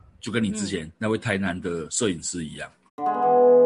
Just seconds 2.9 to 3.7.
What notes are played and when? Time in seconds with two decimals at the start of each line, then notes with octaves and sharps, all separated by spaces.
2.98 D3
3.06 G#3
3.14 B3
3.22 E3